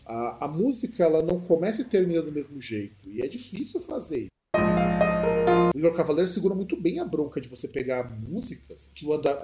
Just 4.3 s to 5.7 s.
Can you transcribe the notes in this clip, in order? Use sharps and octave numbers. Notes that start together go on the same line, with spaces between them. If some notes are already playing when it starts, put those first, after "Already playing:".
A#1 G#2 F3 D#5
F5
D#5
A#4
F3 F4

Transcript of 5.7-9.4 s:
O Igor Cavaleiro segura muito bem a bronca de você pegar músicas que o anda...